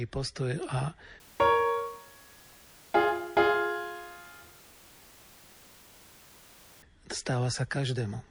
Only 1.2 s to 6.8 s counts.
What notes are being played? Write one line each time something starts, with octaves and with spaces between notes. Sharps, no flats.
A#4 C#5
F4 G#4
F4 G#4